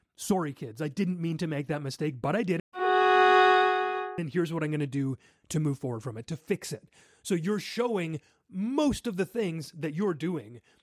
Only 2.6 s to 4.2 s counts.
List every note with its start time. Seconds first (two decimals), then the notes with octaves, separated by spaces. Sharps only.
2.78 F#4 G#4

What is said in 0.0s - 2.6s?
Sorry, kids. I didn't mean to make that mistake, but I did.